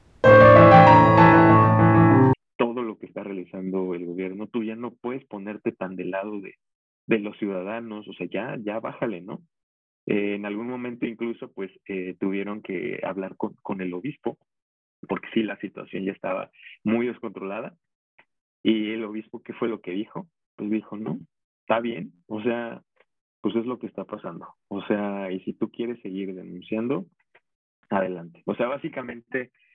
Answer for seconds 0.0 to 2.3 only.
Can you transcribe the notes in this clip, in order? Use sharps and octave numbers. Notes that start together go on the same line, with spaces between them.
A2 C5
A2 D5
E3 E5
E3 G5
A2 A#5
A2
E3 A5
E3
A2
A2
E3
E3
C3